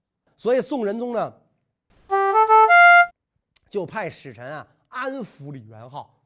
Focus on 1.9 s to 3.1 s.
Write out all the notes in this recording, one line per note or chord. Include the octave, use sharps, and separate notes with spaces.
G4
A4
A4
F5